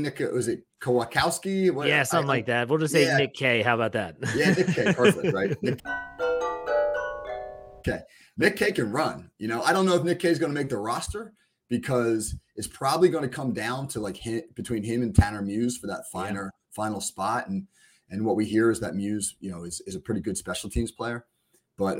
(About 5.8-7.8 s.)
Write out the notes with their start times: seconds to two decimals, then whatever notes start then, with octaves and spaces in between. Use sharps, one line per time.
5.85 C#4 F5 B5 C6
6.19 E4 B4 E5 G5 A#5 C6
6.40 E4 F#4 G#4 F5 A5 D6
6.66 A4 A#4 C5 D5 F5 G#5
6.94 C5 B5 C#6
7.25 G4 D#5 F#5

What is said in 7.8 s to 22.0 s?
K. Nick K. can run. You know, I don't know if Nick K. is going to make the roster because it's probably going to come down to like him, between him and Tanner Muse for that finer yeah. final spot. And and what we hear is that Muse, you know, is, is a pretty good special teams player. But